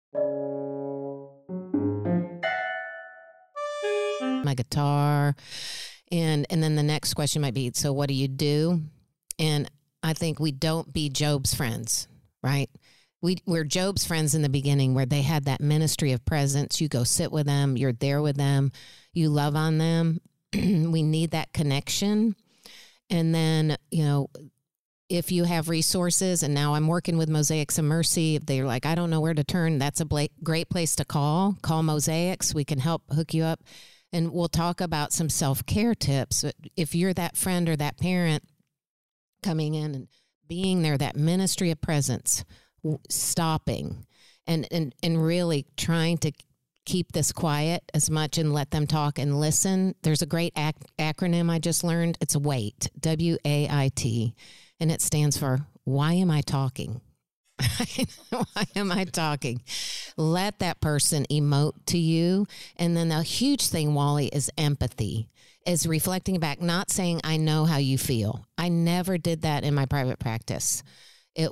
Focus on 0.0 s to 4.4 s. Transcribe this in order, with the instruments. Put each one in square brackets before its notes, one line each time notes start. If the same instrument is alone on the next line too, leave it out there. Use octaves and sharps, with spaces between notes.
[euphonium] C#3 [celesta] D5 D#5
[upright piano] F#3
G#2
F3
[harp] E5 F#5 F#6 A6 A#6 C7
[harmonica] D5
[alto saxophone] G#4
C4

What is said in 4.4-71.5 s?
my guitar. And and then the next question might be so what do you do? And i think we don't be job's friends right we we're Job's friends in the beginning where they had that ministry of presence. You go sit with them, you're there with them, you love on them. we need that connection. And then, you know, if you have resources and now I'm working with Mosaics of Mercy, if they're like, I don't know where to turn, that's a great place to call. Call Mosaics. We can help hook you up. And we'll talk about some self care tips. If you're that friend or that parent coming in and being there, that ministry of presence, stopping and, and, and really trying to keep this quiet as much and let them talk and listen. There's a great ac- acronym I just learned. It's WAIT, W A I T, and it stands for Why Am I Talking? Why am I talking? Let that person emote to you. And then the huge thing, Wally, is empathy, is reflecting back, not saying, I know how you feel. I never did that in my private practice it